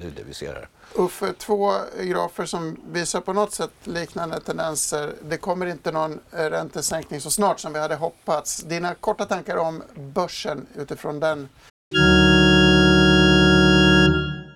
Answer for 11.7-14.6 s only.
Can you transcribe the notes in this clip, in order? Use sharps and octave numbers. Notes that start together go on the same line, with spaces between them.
D2 D#3 F#3 F6 G#6